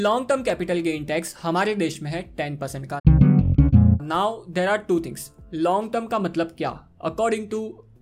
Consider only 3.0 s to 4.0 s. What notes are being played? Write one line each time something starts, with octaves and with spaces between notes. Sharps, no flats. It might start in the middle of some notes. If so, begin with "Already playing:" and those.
C2 D#3
D3 F#3 G3 B3
F1
C#2 D3 C#4
F2 A#2 G#3